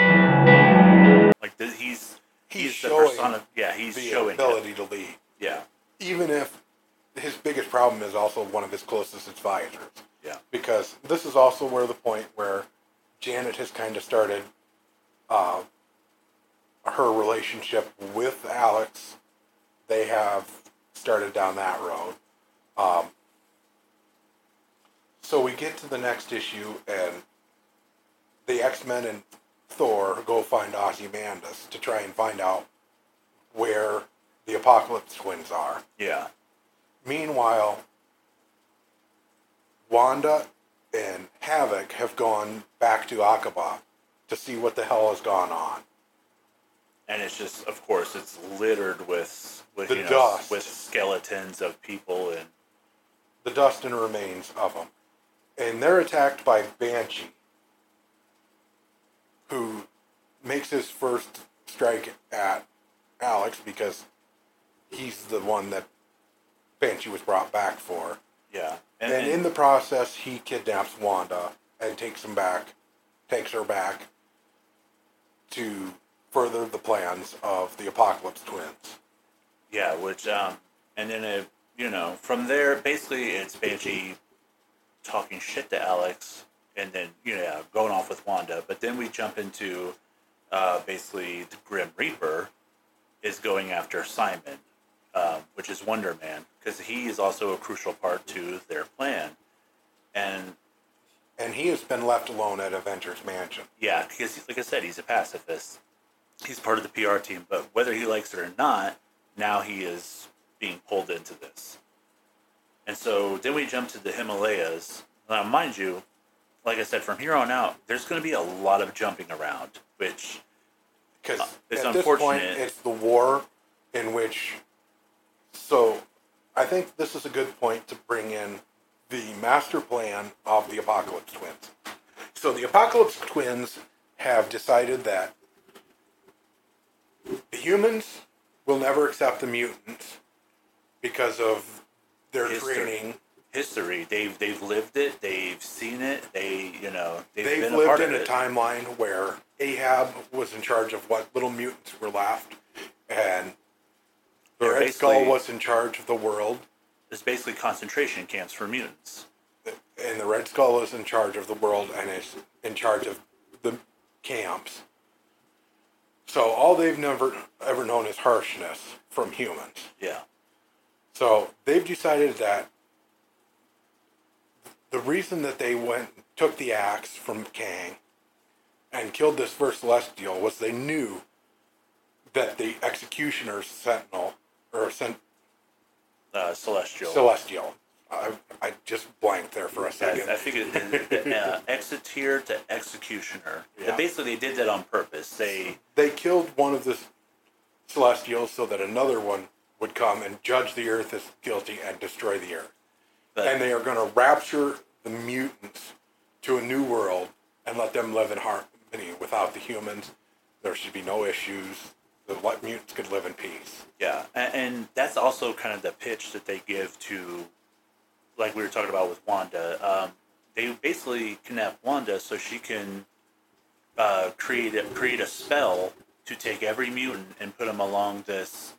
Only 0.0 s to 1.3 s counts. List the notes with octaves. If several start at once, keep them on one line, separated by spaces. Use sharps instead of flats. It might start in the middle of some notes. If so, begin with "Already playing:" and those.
Already playing: F#2 B4
E3
C#3
G#3 B4
F#2
E3
G#3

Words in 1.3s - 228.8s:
Like th- he's He's he's, the persona. Yeah, he's showing it. ability to lead. Yeah, even if his biggest problem is also one of his closest advisors. yeah, Because this is also where the point where Janet has kind of started uh, her relationship with Alex. They have started down that road. Um, so we get to the next issue, and the X Men and Thor go find Ozymandias to try and find out where the Apocalypse twins are. yeah, Meanwhile, Wanda and Havoc have gone back to Akkaba to see what the hell has gone on. and it's just of course it's littered with with The you know dust. with skeletons of people and The dust and remains of them. And they're attacked by Banshee, who makes his first strike at Alex because he's the one that Banshee was brought back for. yeah, And, in the process, he kidnaps Wanda and takes him back, takes her back to further the plans of the Apocalypse Twins. Yeah, which um, and then it, you know, from there, basically it's Banshee talking shit to Alex, and then you know going off with Wanda. But then we jump into uh, basically the Grim Reaper is going after Simon, um, which is Wonder Man, because he is also a crucial part to their plan. And And he has been left alone at Avengers Mansion. yeah, because like I said, he's a pacifist. He's part of the PR team, but whether he likes it or not, now he is being pulled into this. And so then we jump to the Himalayas. Now, mind you, like I said, from here on out, there's going to be a lot of jumping around, which Because Uh, at this point, unfortunate. it's the war in which. So, I think this is a good point to bring in the master plan of the Apocalypse Twins. So, the Apocalypse Twins have decided that the humans will never accept the mutants because of their History. training. history they've they've lived it, they've seen it, they you know they've, They've been a lived part in of a it. timeline where Ahab was in charge of what little mutants were left, and They're Red Skull was in charge of the world, It's basically concentration camps for mutants. and the Red Skull is in charge of the world and is in charge of the camps. So all they've never ever known is harshness from humans. Yeah, So they've decided that the reason that they went took the axe from Kang and killed this first celestial was they knew that the executioner's sentinel or sent uh, celestial. celestial. I, I just blanked there for a second. I it, it, uh, exeteer to executioner. Yeah. Basically, they did that on purpose. They they killed one of the celestials so that another one would come and judge the earth as guilty and destroy the earth. but, and they are going to rapture the mutants to a new world and let them live in harmony without the humans. There should be no issues. The mutants could live in peace. Yeah, and, and that's also kind of the pitch that they give to, like we were talking about with Wanda. Um, they basically kidnap Wanda so she can uh, create a, create a spell to take every mutant and put them along this.